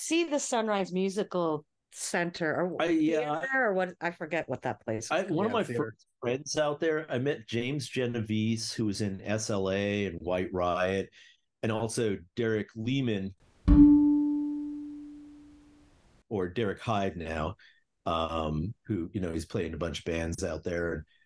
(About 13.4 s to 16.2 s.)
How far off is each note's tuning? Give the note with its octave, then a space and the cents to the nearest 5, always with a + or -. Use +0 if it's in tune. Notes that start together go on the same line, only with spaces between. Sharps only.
D4 +0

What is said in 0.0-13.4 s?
see the Sunrise Musical Center or I- yeah. or what? I forget what that place. I, was. one of my theater. first friends out there, I met James Genovese, who was in SLA and White Riot, and also Derek Lehman